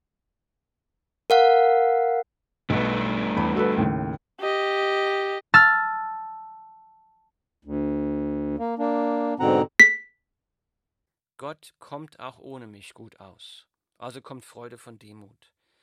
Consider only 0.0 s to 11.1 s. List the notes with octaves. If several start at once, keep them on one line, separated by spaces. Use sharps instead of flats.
A#4 F5 F#5
B1 G2 A3 B4
E2 B5
F#4 A4 B4
D#2 A2 C#3
G4 D#5
A5 E6 F6 A6
D2
A#3
A#3 D4
G#2 B2 D3 C4 F#5 A#5
B6